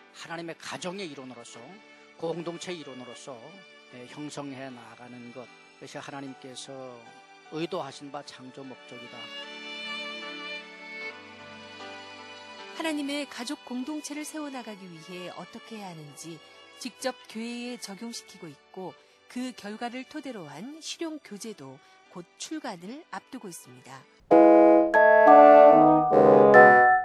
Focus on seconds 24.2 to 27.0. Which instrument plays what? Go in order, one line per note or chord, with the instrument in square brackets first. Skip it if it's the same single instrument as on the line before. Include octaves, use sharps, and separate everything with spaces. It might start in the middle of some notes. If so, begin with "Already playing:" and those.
[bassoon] G#3 [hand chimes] E4 B4 F5
[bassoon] A3 [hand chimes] D#5 A5 G#6
[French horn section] D4 [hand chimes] F#5 D6
[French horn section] D#3 B3 D#4
[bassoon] D#2 [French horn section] C#3 G#3 B4
[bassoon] B2 [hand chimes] F#5 E6 A6